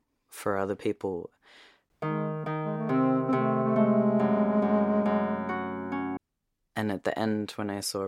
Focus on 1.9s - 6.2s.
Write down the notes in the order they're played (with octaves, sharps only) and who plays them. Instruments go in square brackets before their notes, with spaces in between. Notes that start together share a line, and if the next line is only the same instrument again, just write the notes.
[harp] D#3 [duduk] G#3
[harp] D#3
[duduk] G#3
A3
[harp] C3 [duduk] C4
[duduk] C4
[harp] C3 [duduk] A3
[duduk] A3
[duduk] G#3 [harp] A3
[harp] F#2
F#2
F#2
F#4
C#4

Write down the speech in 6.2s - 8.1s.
And at the end, when I saw